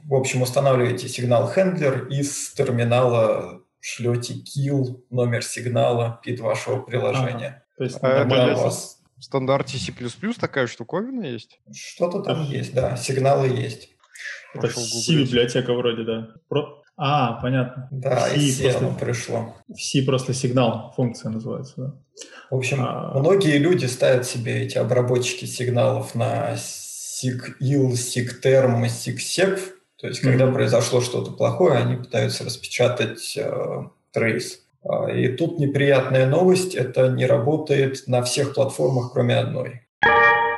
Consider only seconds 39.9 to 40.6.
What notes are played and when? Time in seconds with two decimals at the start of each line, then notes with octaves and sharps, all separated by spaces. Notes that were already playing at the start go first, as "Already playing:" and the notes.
40.03 G#5
40.06 A#4
40.09 D5